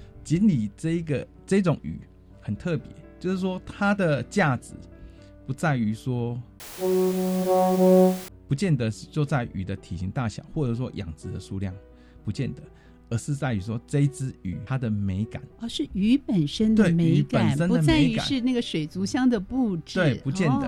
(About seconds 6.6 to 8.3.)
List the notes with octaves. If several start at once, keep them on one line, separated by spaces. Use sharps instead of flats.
F#3
F#3
F#3
F#3